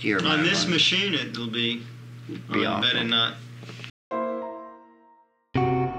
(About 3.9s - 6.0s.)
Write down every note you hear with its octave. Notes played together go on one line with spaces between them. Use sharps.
A#3 E4 C5
A#5
F#1 C3 F#4